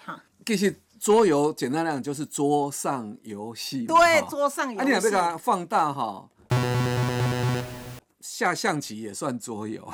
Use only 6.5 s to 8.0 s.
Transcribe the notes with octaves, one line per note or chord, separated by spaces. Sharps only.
B2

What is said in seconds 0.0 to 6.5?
哈，其实桌游简单来讲就是桌上游戏嘛。对桌上游戏啊，你若要给它放大哈，